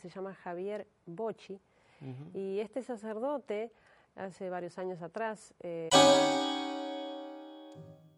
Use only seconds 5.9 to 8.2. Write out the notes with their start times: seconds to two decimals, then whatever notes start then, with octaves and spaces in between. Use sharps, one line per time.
5.92 C#4 D#4 G4 C#5 F#5 B5